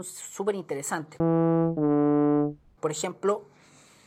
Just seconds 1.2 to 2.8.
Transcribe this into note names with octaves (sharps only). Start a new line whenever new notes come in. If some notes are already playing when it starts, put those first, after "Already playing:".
Already playing: E3
D3